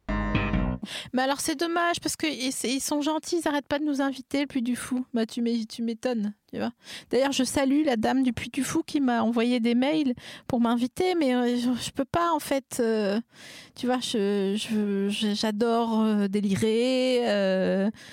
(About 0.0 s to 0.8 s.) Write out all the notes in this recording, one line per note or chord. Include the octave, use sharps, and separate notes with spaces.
G1 G#2
G2 C3
F#1 B1